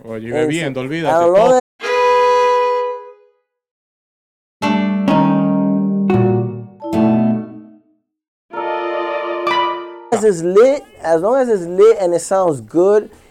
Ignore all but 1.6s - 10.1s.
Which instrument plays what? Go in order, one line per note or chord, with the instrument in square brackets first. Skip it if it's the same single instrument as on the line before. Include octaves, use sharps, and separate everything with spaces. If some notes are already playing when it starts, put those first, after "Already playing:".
[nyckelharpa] G#4 B4
[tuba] G3 [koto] A3 D4
[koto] D#3 [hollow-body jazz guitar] C#4 D#4
[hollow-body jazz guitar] A#2 F#4
[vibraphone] E4 D5 A5
[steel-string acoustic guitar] B2 A3 [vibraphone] D#4
[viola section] F4 D5 D#5 [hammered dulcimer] A4 A#4
[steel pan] B5 D6